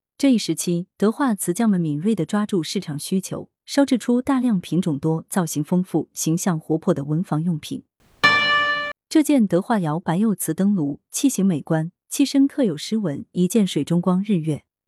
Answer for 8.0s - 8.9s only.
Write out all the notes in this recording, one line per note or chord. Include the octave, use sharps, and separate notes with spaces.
D5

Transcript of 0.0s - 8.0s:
这一时期，德化瓷匠们敏锐地抓住市场需求，烧制出大量品种多、造型丰富、形象活泼的文房用品。